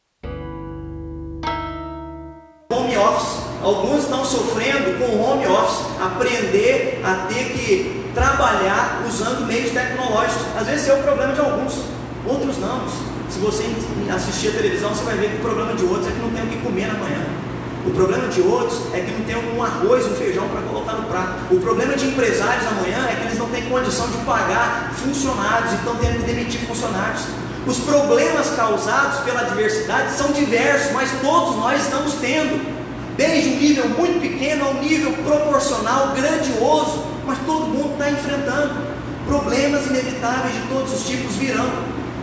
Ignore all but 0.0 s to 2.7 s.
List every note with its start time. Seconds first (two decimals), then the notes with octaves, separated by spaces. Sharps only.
0.23 G1 D2 E3 B3 C#4
1.43 D#4 E5